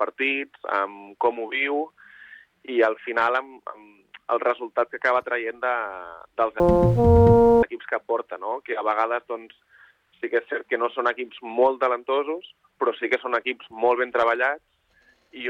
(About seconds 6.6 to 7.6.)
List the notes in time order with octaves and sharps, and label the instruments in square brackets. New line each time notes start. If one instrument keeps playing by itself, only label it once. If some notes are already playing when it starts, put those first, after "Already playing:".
Already playing: [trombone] F3
[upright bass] A3
A#2
[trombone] A#3
[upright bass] F2
G2
A2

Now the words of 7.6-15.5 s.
equips que porta, no? que a vegades doncs, sí que és cert que no són equips molt talentosos, però sí que són equips molt ben treballats, i